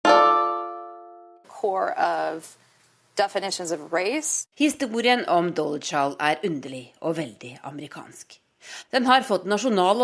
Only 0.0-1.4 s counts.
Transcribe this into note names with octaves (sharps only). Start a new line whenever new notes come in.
F4 A4 D5